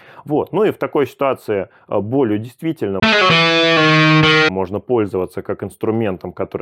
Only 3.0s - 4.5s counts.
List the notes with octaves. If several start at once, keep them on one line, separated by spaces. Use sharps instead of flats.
A3
G#3
F#3
E3
D#3
D#3